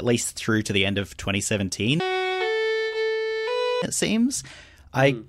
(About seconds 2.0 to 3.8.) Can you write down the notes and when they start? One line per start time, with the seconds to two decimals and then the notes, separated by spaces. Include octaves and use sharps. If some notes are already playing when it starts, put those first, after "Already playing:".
Already playing: F#4
2.40 A4
2.94 A4
3.47 B4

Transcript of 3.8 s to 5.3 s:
It seems. I Hmm.